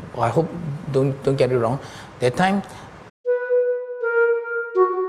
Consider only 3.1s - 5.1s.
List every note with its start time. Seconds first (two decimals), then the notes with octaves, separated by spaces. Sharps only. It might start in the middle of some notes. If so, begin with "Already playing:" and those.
3.26 B4
4.01 A#4
4.75 F#4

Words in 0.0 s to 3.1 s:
I hope don't don't get it wrong. That time